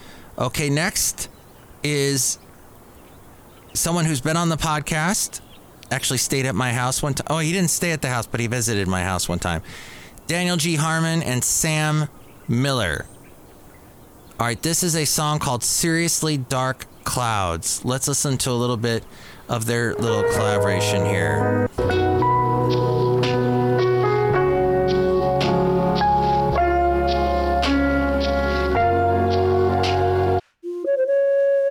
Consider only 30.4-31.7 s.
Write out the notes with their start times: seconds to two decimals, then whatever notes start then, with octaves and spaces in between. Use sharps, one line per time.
30.64 F4
30.86 C#5
30.97 C5
31.07 C#5